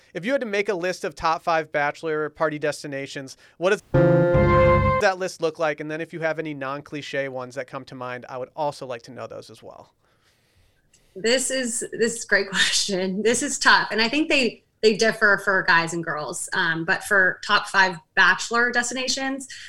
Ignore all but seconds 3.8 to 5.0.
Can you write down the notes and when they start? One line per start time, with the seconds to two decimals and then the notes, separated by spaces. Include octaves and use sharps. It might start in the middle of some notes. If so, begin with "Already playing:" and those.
3.94 C#3 E3 F3
4.34 G1 C#2 C5